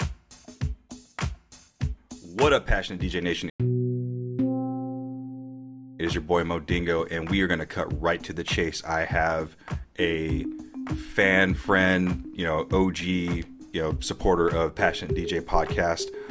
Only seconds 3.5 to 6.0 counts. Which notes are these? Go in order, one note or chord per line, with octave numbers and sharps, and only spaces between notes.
B2
C4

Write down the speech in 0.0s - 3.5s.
What up, Passionate DJ Nation?